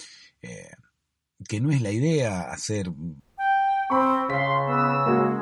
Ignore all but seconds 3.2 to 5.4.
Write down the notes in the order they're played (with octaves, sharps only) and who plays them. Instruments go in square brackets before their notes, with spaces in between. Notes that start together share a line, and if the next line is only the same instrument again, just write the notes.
[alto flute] G5
[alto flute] C4 [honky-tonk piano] B5 C#6
[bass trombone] C#3 [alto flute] F5 [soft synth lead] C6 [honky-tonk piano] B6
[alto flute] B3 [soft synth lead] E6
[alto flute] G#3 [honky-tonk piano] A#3 F#4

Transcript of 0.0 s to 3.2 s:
Eh, que no es la idea hacer